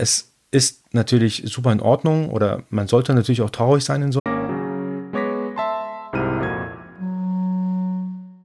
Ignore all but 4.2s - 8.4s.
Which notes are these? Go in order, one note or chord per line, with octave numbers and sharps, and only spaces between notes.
G#1 A#3 C#4 D6 A#6
C#3 F#3 C#4
G#3 B3 C#5 D6 A#6 B6
E5 A5 C6
C2 G#2 C3 E4 F6 D#7
F2 A#2 F#4 G#6
F#3